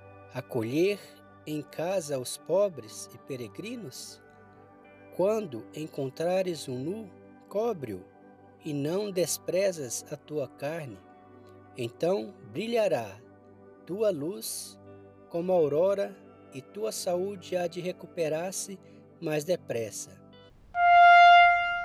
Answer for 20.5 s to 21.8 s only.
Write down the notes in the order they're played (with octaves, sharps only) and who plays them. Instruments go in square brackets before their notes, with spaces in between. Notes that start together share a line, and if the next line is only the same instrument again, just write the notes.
[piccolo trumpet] F5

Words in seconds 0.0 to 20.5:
acolher em casa os pobres e peregrinos? Quando encontrares um nu, cobre-o e não desprezas a tua carne, então brilhará tua luz como a aurora e tua saúde há de recuperar-se mais depressa.